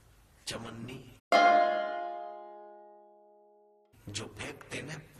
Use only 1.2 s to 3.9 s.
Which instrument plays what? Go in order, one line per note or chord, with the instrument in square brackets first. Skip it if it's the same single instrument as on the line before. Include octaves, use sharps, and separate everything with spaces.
[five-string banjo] G#3 F4 F5